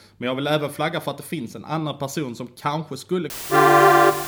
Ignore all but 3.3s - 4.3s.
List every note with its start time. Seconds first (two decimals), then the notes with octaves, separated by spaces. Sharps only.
3.52 D3 F4 G4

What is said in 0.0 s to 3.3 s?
Men jag vill även flagga för att det finns en annan person som kanske skulle